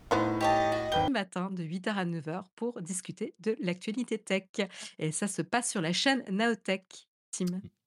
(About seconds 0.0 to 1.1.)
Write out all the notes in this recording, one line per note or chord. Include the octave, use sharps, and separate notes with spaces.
A2 B3 D#4 C5
G4 C#5 D#5 A5
F#4
G#1 B4 G5 G7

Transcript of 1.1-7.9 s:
matins de 8h à 9h pour discuter de l'actualité tech. Et ça se passe sur la chaîne Naotech Team.